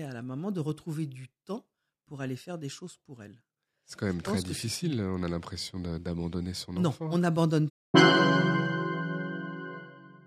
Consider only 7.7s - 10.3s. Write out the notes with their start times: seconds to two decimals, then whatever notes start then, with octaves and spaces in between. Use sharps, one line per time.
7.94 C#3 E3 F#3 C6 F#6 G6